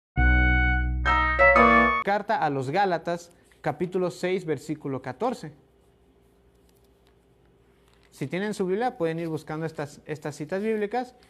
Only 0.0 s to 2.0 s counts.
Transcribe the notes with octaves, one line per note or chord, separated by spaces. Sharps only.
B1 F#5
D#4 A#5 E6 G6
C#5 E5 F5 A#5
E3 A#3 A#4 D5 C#6 D#6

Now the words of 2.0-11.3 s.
carta a los Gálatas, capítulo 6, versículo 14. Si tienen su Biblia, pueden ir buscando estas, estas citas bíblicas